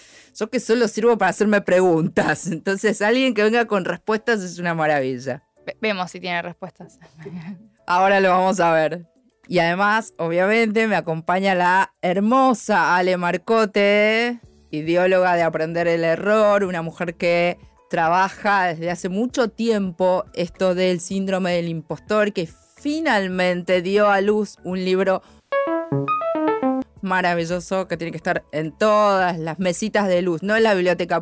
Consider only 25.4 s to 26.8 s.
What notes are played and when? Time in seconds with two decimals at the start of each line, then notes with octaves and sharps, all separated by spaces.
25.52 C#5
25.67 E4
25.92 C#3
26.08 D#6
26.21 E5
26.35 D#4
26.48 A4
26.63 C4